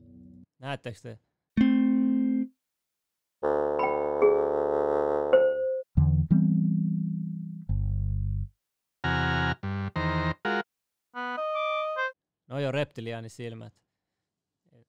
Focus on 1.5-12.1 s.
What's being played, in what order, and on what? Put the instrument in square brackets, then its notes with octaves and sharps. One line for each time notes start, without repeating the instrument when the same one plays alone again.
[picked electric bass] A3 C4
[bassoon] D2
[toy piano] G5 B5
G#4
C5
[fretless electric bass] E2 D3 E3
E3 G3 B3 C4
G1
[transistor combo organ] E2 C3 F#4 G#5 A#5 F6
G2
E2 D#3 C5 A#5
G#3 F4 F#4 A#4
[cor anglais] B3
D#5
[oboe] D6
C5